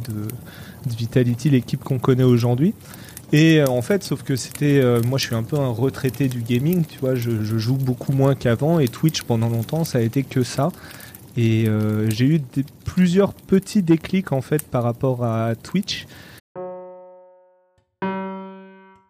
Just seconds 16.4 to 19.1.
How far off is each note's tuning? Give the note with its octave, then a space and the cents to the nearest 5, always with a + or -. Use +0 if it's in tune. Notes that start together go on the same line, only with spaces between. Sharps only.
F#3 -25
G3 -40